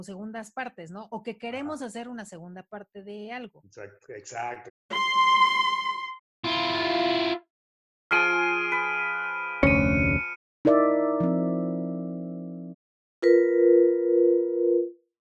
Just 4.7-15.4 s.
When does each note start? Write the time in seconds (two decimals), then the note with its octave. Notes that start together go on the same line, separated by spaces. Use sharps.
4.94 C6
6.44 E4 F4
8.11 F3 G#4 C6 F6 D7 D#7
8.72 B4
9.63 F1 D2 C#4 C#7 D#7
10.65 D#4 E4 A#4 D5 E5
11.20 F3 C4
13.22 F4 A#4 B4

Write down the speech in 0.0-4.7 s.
segundas partes, ¿no? O que queremos hacer una segunda parte de algo. Exacto, exacto,